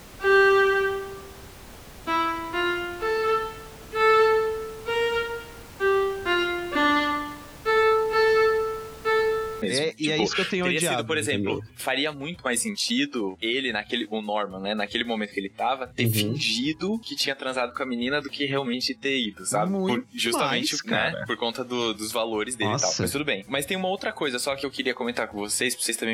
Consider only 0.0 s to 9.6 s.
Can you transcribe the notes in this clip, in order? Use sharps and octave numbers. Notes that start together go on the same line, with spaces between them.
G4
E4
F4
A4
A4
A#4
G4
F4
D4
A4
A4
A4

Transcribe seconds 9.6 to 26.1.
mesmo. É, e é Tipo, isso que eu tenho Teria odiado. sido, por exemplo, entendeu? faria muito mais sentido ele, naquele. O Norman, né? Naquele momento que ele tava, ter Uhum. fingido que tinha transado com a menina do que realmente ter ido, sabe? Muito Por- justamente, mais, cara. né? Por conta do- dos valores dele e tal. Nossa. Mas tudo bem. Mas tem uma outra coisa só que eu queria comentar com vocês, pra vocês também